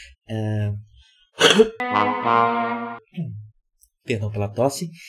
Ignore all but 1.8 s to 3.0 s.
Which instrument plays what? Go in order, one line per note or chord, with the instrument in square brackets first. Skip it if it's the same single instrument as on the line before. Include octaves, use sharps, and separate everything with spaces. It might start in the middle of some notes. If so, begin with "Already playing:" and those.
Already playing: [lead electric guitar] B3
[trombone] G#2
[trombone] A#2 [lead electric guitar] A#3